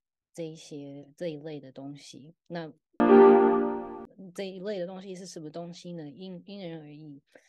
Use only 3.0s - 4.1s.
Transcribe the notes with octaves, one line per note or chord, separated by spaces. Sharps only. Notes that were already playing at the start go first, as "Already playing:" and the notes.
Already playing: F3 A#3 D4
G4